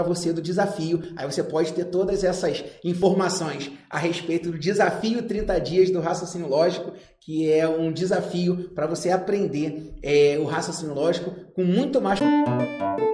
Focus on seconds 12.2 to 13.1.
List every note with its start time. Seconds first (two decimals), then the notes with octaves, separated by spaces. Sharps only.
12.21 D4
12.46 B2
12.59 D5
12.80 G2
12.98 A4